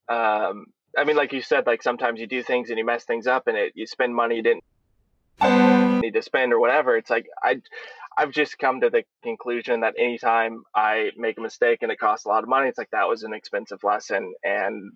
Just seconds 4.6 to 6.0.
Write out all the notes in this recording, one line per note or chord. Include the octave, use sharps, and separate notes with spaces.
G3 B3 C5 F#5 A5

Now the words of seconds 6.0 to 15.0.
need to spend or whatever. It's like I, I've just come to the conclusion that anytime I make a mistake and it costs a lot of money, it's like that was an expensive lesson, and